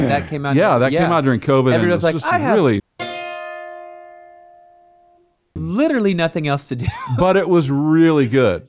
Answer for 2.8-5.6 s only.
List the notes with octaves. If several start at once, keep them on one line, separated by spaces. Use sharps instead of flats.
F4 D#5